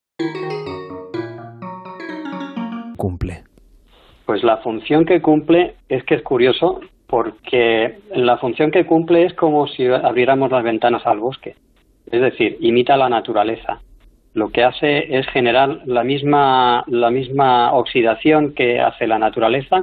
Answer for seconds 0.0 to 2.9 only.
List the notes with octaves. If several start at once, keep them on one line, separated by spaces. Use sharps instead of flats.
D#3 E4
F#4
D#3
G#4
F#2 F#4
F#2
A#2 E4
A#2
F#3
F#3
E4
F#3 D#4
C#4
F#3
C#4
F#3 A#3
A#3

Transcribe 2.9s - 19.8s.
cumple? Pues la función que cumple es que es curioso porque la función que cumple es como si abriéramos las ventanas al bosque. Es decir, imita la naturaleza. Lo que hace es generar la misma, la misma oxidación que hace la naturaleza